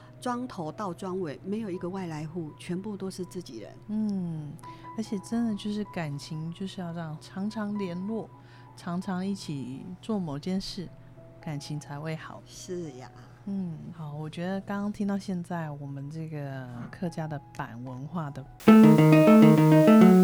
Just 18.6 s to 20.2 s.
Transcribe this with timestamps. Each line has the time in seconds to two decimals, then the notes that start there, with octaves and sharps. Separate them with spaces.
18.68 A3
18.83 D#3
18.98 D#3
19.12 D#4
19.27 A3
19.42 D#3
19.58 D#3
19.72 D#4
19.87 A3
20.01 F#3